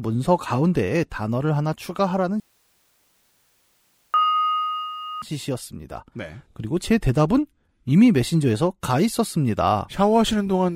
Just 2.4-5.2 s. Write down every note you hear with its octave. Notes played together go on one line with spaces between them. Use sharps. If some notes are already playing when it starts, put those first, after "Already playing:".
D#6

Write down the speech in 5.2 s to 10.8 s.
지시였습니다. 네. 그리고 제 대답은 이미 메신저에서 가 있었습니다. 샤워하시는 동안